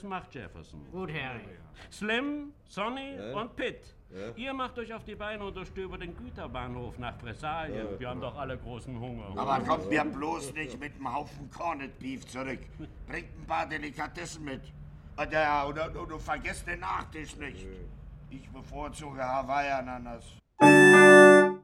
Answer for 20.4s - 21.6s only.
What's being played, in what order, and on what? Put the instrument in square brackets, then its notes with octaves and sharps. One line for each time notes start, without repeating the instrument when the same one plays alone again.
[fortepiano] D3 [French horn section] G3 F#4 [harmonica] A5
[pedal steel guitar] D4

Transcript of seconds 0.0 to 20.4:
macht Jefferson. Gut, Harry. Slim, Sonny und Pitt. Ihr macht euch auf die Beine und durchstöbert den Güterbahnhof nach Bressalien. Wir haben doch alle großen Hunger. Aber kommt mir bloß nicht mit einem Haufen Corned Beef zurück. Bringt ein paar Delikatessen mit. Und, ja, und, und, und vergesst den Nachtisch nicht. Ich bevorzuge Hawaii-Ananas.